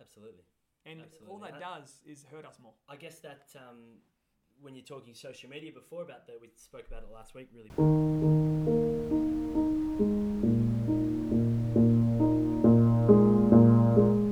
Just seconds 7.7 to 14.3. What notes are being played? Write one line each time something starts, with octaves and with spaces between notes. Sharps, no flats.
D#3
D#3
A#3
D#4
D#4
G#3
A#2
D#4
A#2
A#2
D#4
A#2
G#3
A#2
G#3